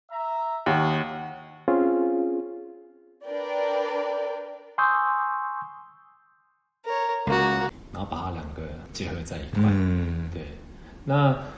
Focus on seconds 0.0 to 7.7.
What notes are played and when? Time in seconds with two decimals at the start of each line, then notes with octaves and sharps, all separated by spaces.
0.10 E5 A#5
0.66 D#2 C#5 D#5 F#5
1.68 C4 C#4 F4 G#4
3.28 D4 A#4 B4 D5 G5
4.78 G#5 C6 C#6 D#6 E6 G6
6.85 A#4 C#5
7.27 C#2 A#3 F#4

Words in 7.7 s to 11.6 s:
然后把它两个结合在一块。嗯，对。那